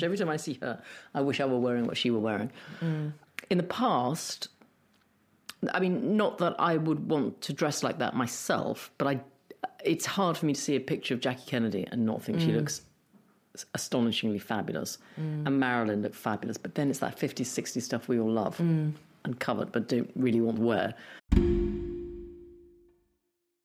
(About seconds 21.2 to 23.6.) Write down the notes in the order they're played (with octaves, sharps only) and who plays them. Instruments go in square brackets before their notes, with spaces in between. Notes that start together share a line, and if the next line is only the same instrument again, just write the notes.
[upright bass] D4 F4